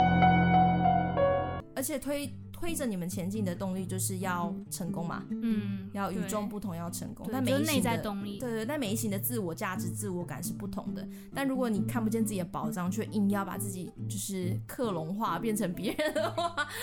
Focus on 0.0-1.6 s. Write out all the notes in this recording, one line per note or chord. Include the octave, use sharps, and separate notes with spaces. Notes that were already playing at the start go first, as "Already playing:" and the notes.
Already playing: F1 F2 F3 B3 F#5
F#5
F#5
F5
C#5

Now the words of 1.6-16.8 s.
而且推推着你们前进的动力就是要成功嘛。嗯，要与众不同，要成功。但每一型的对对，但每一型的自我价值、自我感是不同的。但如果你看不见自己的宝藏，却硬要把自己就是克隆化，变成别人的话，